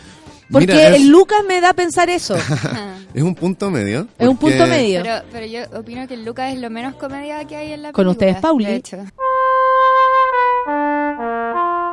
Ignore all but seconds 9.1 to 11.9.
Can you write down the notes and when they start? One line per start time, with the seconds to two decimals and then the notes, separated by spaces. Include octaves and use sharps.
9.21 C5
10.33 B4
10.67 D4
11.19 A#3
11.54 F4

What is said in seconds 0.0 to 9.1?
Porque Lucas me da a pensar eso. es un punto medio. Es un punto medio. Pero, yo opino que Lucas es lo menos comedia que hay en la Con ustedes, Pauli.